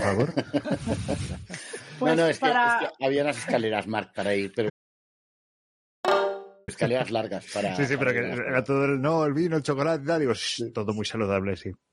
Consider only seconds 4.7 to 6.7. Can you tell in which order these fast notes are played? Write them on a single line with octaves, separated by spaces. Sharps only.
F#4 G3 A#4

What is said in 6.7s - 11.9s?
escaleras largas para. sí, sí, pero que era todo el, no, el vino, el chocolate, tal, digo, shh, todo muy saludable, sí.